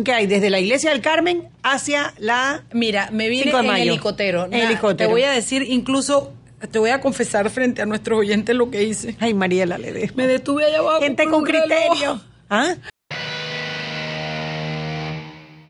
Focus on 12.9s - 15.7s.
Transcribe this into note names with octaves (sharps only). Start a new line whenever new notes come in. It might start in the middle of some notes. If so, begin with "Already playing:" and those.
D#2 B4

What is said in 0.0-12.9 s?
que hay desde la iglesia del Carmen hacia la. Mira, me vine en helicóptero. En helicóptero. Te voy a decir, incluso te voy a confesar frente a nuestros oyentes lo que hice. Ay, Mariela Ledesma. Me detuve allá abajo. Gente con criterio. ¿Ah?